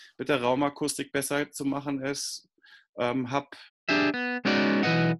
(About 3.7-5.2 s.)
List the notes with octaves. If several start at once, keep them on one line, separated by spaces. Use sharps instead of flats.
D4 G4 G#4 E5
B3
G#3 B3 C#4 D#4 F#4 D5
B1 E3 B3 B4 D#5 F#5